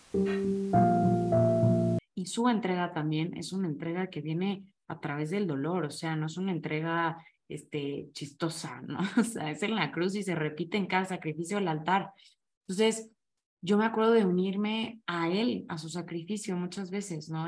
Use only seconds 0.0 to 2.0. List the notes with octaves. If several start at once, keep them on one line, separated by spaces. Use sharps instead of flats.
G3 G4
G3
A#1 F5
A#1
A#2 E5
A#1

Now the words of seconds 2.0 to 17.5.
y su entrega también es una entrega que viene a través del dolor, o sea, no es una entrega este, chistosa, ¿no? O sea, es en la cruz y se repite en cada sacrificio del altar. Entonces, yo me acuerdo de unirme a él, a su sacrificio muchas veces, ¿no?